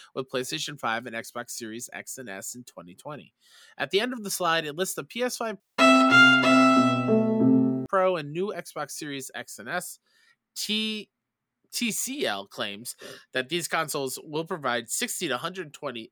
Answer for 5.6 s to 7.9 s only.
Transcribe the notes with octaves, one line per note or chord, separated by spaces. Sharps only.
C4 E5
C3 F5
C4 E5
B2
A3
C3